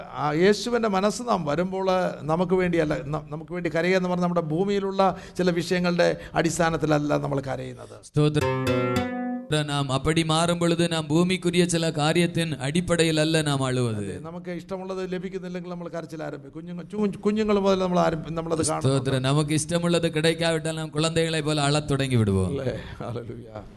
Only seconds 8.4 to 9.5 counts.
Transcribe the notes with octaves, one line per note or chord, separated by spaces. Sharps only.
C3
B2
B3